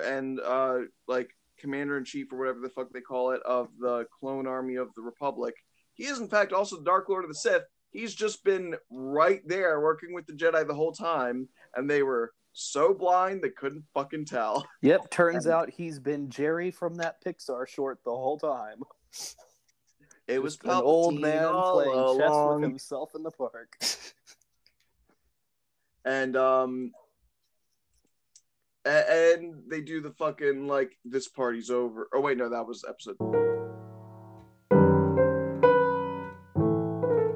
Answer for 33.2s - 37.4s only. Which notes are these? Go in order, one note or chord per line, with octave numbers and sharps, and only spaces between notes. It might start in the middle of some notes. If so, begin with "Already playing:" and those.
Already playing: A2 F#3 A3
A#4
F#2 D#3 G3 B4
C5
B4
A2 E3 A3
B4
A#4
A4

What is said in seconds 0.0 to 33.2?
and uh, like Commander in Chief or whatever the fuck they call it of the clone army of the Republic. He is in fact also the Dark Lord of the Sith. He's just been right there working with the Jedi the whole time, and they were so blind they couldn't fucking tell. Yep, turns out he's been Jerry from that Pixar short the whole time. It was Just an old man playing chess with himself in the park. and um and they do the fucking like this party's over oh wait no that was episode